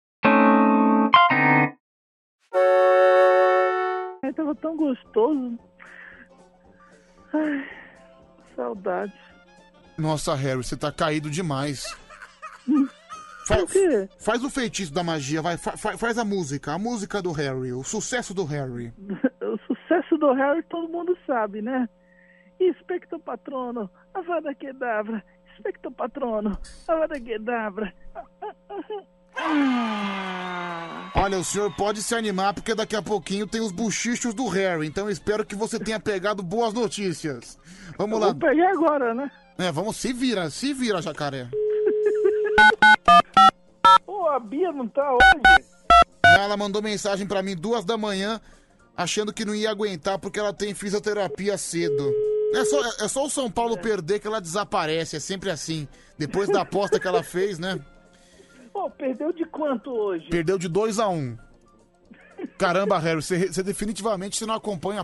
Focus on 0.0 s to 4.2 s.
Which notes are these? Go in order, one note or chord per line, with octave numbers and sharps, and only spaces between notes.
A3 C4 C#4 D#4
F5 C6
D3 B3 C4 D#4 A#5
F#4 A4 C#5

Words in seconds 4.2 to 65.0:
Ai, tava tão gostoso. Ai, saudade. Nossa, Harry, você tá caído demais. Faz, faz o feitiço da magia, vai, fa- fa- faz a música, a música do Harry, o sucesso do Harry. o sucesso do Harry todo mundo sabe, né? Expecto Patrono, Avada Kedavra, Expecto Patrono, Avada Kedavra. Olha, o senhor pode se animar porque daqui a pouquinho tem os buchichos do Harry, então eu espero que você tenha pegado boas notícias. Vamos lá. Vou pegar agora, né? É, vamos, se vira, se vira, jacaré. Pô, a Bia não tá hoje? Ela mandou mensagem pra mim duas da manhã, achando que não ia aguentar porque ela tem fisioterapia cedo. É só, é só o São Paulo perder que ela desaparece, é sempre assim. Depois da aposta que ela fez, né? Pô, perdeu de quanto hoje? Perdeu de 2 a 1 um. Caramba, Harry, você, você definitivamente você não acompanha